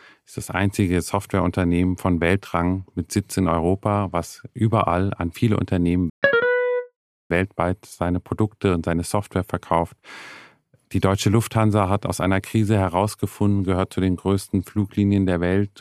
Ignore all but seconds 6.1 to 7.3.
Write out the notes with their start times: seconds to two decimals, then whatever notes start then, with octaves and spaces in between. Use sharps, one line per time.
6.24 C#5
6.33 A#4
6.42 B4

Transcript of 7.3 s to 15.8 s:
weltweit seine Produkte und seine Software verkauft. Die deutsche Lufthansa hat aus einer Krise herausgefunden, gehört zu den größten Fluglinien der Welt